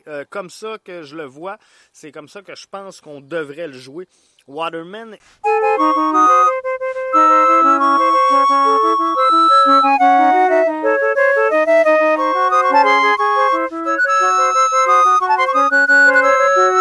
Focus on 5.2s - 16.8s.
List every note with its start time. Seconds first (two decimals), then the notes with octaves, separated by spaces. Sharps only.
5.44 A4 G#5
5.61 C5 G#5
5.78 D#4 C#6
5.94 D#4
6.11 F#4 D#6
6.28 C5
6.45 C5
6.63 C5
6.79 C5
6.96 C5
7.13 D#4 E6
7.29 C5
7.47 E4
7.63 C#4
7.80 E4 C#6
7.97 C5
8.13 C5
8.30 C#4
8.47 C#4
8.64 A4
8.81 E4
8.98 E4
9.15 C5 E6
9.32 E4
9.49 C#5
9.66 C#4
9.81 C#4 G#5
9.99 C#4 F#5
10.16 D#4
10.33 F#4
10.49 D#4 E5
10.66 D#4
10.83 A4 C#5
11.00 A4
11.16 C5 C#5
11.34 A4
11.50 D#4 D#5
11.67 D#4 E5
11.83 D#4 D#5
12.00 D#4
12.17 C5 C#6
12.34 F#4
12.51 C5 D#6
12.63 C#6
12.68 C#4 A5
12.85 G#4 C6
13.02 G#4
13.18 G#4 C#6
13.35 C5
13.53 E4
13.69 E4
13.85 C#5 E6
13.97 F#6
14.02 C#5
14.08 E6
14.20 F#4
14.37 C5
14.53 C5
14.70 C5
14.86 F#4 D#6
15.03 F#4
15.20 F#4 C#6
15.29 A5
15.37 C5 C6
15.46 C#6
15.53 C#4 D#6
15.71 C#4 F#6
15.87 C#4 F#6
16.05 C5
16.14 F#6
16.21 C#5 E6
16.37 C#5
16.55 F#4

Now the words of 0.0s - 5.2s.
euh, comme ça que je le vois, c'est comme ça que je pense qu'on devrait le jouer. Waterman